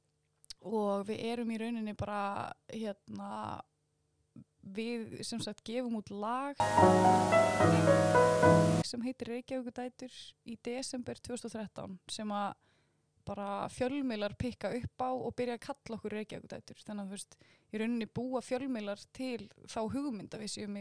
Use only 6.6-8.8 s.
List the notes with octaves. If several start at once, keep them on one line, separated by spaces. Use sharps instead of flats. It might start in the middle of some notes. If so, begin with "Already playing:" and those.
Already playing: G#2 G#5 A#5
G#2 F#3 A#5
F#5
E5
G#2 E3 D#5
C#5
B4
G#2 E3 B4